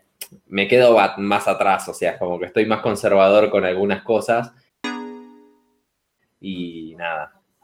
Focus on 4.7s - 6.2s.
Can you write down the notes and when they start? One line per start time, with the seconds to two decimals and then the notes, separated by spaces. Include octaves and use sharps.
4.84 B3 D4 G#4 A#5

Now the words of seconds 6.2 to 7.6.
y nada.